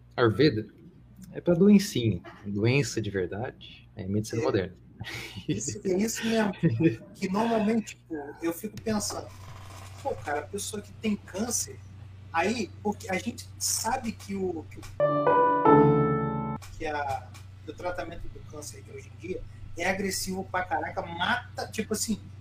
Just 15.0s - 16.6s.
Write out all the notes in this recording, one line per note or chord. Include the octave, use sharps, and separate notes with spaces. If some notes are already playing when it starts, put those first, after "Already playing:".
Already playing: D3 D5
B4
D2 C#3 E3 A4